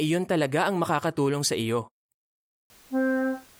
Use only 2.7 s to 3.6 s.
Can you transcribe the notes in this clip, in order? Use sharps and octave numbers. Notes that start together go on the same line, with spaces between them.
C4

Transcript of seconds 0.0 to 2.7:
iyon talaga ang makakatulong sa iyo.